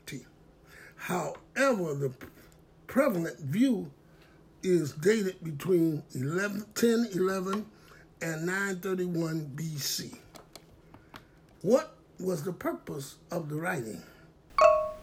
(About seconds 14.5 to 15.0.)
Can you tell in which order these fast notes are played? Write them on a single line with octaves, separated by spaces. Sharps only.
C#6 D#5 E5